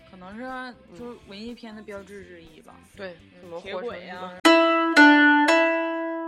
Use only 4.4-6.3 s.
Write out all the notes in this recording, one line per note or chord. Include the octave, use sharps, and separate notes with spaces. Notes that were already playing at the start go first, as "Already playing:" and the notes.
E4
D4
E4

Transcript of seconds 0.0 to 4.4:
可能是就是文艺片的标志之一吧。对，什么铁轨呀？